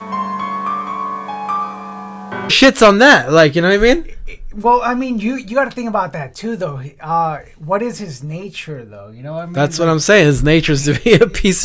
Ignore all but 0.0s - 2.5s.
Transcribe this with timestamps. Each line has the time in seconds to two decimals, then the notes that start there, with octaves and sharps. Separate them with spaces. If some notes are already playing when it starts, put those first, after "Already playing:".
Already playing: G2 A3 C#6
0.12 C6
0.39 C#6
0.66 D6
0.87 C#6
1.28 G#5
1.49 D6
2.32 B2 G3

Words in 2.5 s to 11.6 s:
shits on that. Like, you know what I mean? Well, I mean, you you got to think about that too, though. Uh, what is his nature, though? You know what I mean? That's what I'm saying. His nature is to be a piece